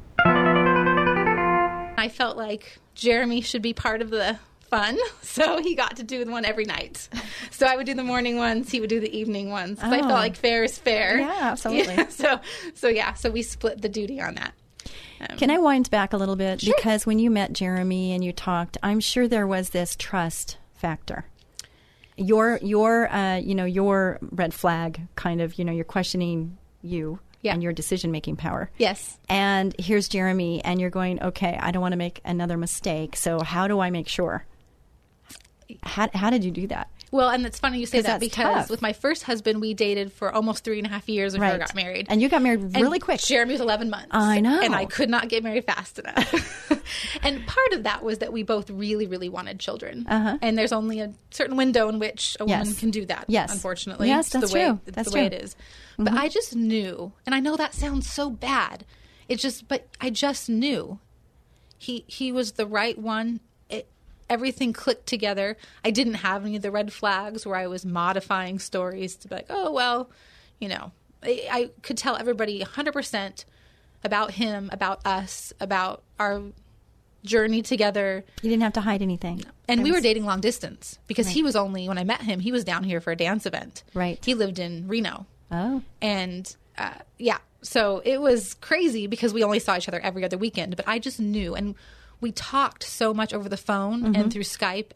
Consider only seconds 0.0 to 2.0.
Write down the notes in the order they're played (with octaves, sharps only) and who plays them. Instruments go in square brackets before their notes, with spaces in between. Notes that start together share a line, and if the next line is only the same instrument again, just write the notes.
[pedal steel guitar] F5
F3 E5
B3
D5
E5
D5
C5
B4
C5
D5
B4
G4
A4
F4